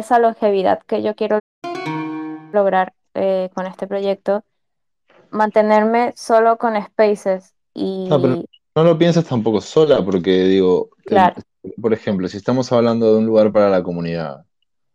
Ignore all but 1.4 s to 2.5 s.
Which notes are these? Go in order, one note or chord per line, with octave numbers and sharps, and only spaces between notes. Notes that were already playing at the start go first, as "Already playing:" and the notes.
F4
F#4
D#3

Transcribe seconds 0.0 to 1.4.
esa longevidad que yo quiero